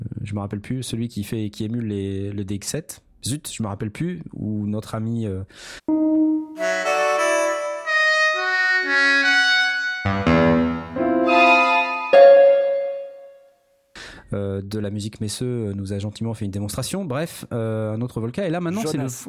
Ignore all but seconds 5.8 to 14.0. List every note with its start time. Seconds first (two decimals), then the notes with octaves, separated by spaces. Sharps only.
5.88 D#4
6.58 F#3 E5
6.85 F#4 A4 D5
7.18 E4
7.87 D#5
8.36 F#4
8.85 C#4
9.24 F#5
10.05 G2
10.27 E2
10.96 C4 E4 F4
11.28 F5 A5 B5 D#6
12.13 C#5 F5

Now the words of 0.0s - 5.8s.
je me rappelle plus, celui qui fait qui émule les, le DX7. Zut, je me rappelle plus, où notre ami euh,